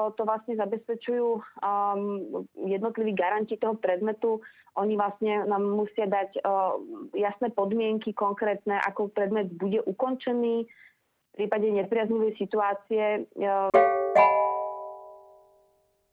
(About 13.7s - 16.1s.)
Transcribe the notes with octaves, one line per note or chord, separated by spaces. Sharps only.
G4 A4 C#5 F5 G5
D#5 F#5 G#5 B5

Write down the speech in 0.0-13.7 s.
to vlastne zabezpečujú um, jednotliví garanti toho predmetu. Oni vlastne nám musia dať uh, jasné podmienky konkrétne, ako predmet bude ukončený, v prípade nepriaznivej situácie e,